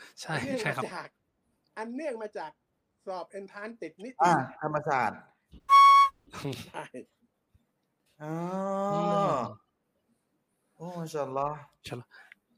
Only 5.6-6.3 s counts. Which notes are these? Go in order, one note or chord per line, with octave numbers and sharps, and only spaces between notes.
C#6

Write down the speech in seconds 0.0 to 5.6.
ใช่เนื่องใช่มาครับจากอันเนื่องมาจากสอบเอนทานติดนิติอ่าศาสตร์ธรรมศาสตร์